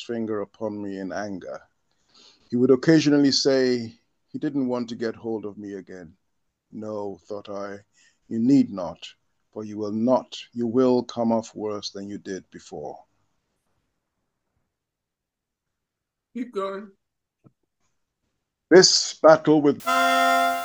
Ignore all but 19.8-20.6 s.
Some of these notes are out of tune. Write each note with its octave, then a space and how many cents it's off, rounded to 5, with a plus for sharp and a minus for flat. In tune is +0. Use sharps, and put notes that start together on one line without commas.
C4 +0 F5 -10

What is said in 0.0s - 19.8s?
finger upon me in anger. He would occasionally say he didn't want to get hold of me again. No, thought I, you need not, for you will not, you will come off worse than you did before. Keep going. This battle with